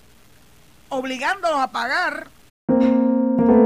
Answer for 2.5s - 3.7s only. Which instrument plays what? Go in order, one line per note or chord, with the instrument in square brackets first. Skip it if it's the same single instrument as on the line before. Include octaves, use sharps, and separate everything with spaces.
[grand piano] A#3 C4
A#3
A3 B3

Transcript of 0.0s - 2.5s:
obligándolos a pagar,